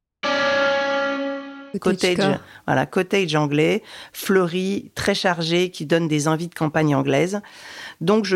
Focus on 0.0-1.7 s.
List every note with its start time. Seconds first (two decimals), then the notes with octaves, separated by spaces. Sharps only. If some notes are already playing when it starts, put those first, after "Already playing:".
0.25 C#4 D5